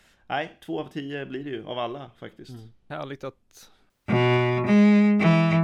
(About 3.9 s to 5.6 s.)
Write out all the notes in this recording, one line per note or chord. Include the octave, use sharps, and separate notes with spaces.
B2
G#3
E3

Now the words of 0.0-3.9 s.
nej, två av tio blir det ju av alla faktiskt. Härligt att,